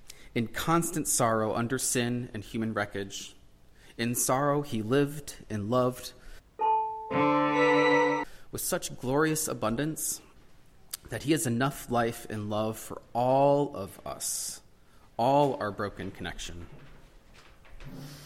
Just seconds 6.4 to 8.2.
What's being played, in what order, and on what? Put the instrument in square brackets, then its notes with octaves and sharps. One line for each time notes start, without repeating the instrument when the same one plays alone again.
[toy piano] A4 A5 C6
[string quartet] D3 [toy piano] A4 [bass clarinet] C5
[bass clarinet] B4 [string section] C5 A#5 B6